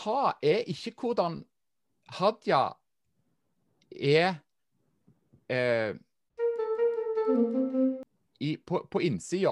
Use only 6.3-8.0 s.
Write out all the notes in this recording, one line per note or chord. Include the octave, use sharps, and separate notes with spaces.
A#4
A4
A#4
A4
A4
C4
A#3
C4
C4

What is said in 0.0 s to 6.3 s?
ha, er ikke hvordan Hadia er eh,